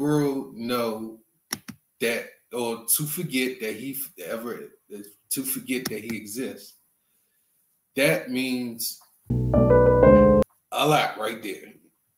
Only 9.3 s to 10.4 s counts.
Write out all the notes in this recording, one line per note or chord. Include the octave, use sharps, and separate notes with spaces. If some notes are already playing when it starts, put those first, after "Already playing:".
Already playing: B1 B2 A3
B1 B2 A3 D5
B4
B4
D2 D3 G#3 C5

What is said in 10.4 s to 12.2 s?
a lot right there.